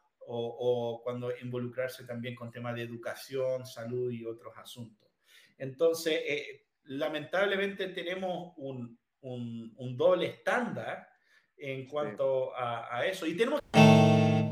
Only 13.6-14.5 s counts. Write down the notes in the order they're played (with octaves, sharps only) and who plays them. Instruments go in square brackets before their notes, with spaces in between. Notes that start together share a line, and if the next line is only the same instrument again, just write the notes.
[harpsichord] A2 D#3 A3